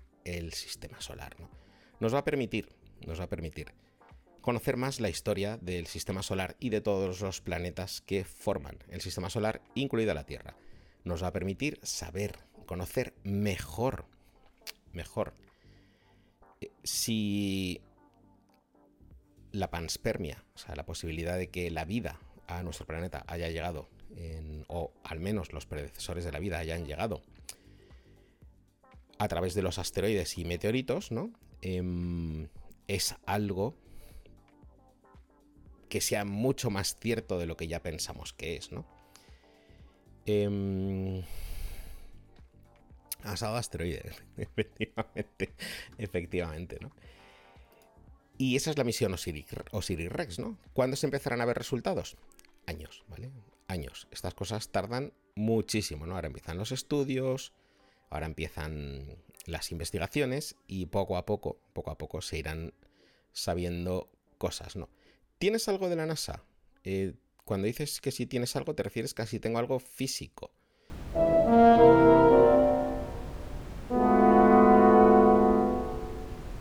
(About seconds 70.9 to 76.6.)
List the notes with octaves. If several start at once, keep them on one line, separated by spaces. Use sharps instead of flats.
G#1 E3 D4 E5
A#3
C3 E3 E4 A#4
C4 F#4 D5
G#3 A3 B3 F4 F#4 A4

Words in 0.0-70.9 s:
el sistema solar, ¿no? Nos va a permitir, nos va a permitir conocer más la historia del sistema solar y de todos los planetas que forman el sistema solar, incluida la Tierra. Nos va a permitir saber, conocer mejor, mejor, eh, si la panspermia, o sea, la posibilidad de que la vida a nuestro planeta haya llegado, o al menos los predecesores de la vida hayan llegado a través de los asteroides y meteoritos, ¿no? Em, es algo que sea mucho más cierto de lo que ya pensamos que es, ¿no? Eh, asado asteroide, efectivamente, efectivamente, ¿no? Y esa es la misión Osiris, Osiris Rex, ¿no? ¿Cuándo se empezarán a ver resultados? Años, ¿vale? Años. Estas cosas tardan muchísimo, ¿no? Ahora empiezan los estudios, ahora empiezan las investigaciones y poco a poco, poco a poco se irán sabiendo cosas, ¿no? ¿Tienes algo de la NASA? Eh, cuando dices que si tienes algo, te refieres que si tengo algo físico.